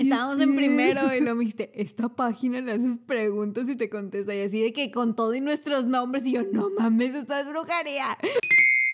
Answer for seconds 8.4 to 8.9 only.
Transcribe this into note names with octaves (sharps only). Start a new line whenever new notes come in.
D#7
C7
C#7